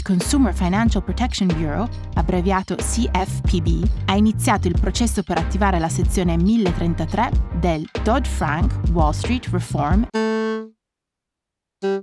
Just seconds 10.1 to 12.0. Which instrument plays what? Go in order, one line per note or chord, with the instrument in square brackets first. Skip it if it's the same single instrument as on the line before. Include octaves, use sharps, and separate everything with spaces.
[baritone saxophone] A3
G3